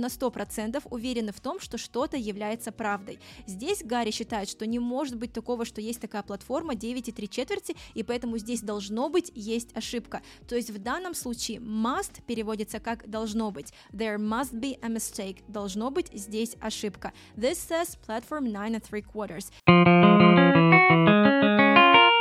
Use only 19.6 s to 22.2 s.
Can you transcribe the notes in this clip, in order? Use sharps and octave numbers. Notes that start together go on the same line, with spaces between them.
F3
F3
G#3
F3
C#4
E3
F#4
E3
G#3
C#4
G#3
C#4
F4
A#4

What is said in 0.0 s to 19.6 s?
на 100% уверены в том, что что-то является правдой. Здесь Гарри считает, что не может быть такого, что есть такая платформа 9 и 3 четверти, и поэтому здесь должно быть есть ошибка. То есть в данном случае must переводится как должно быть. There must be a mistake. Должно быть здесь ошибка. This says platform 9 and 3 quarters.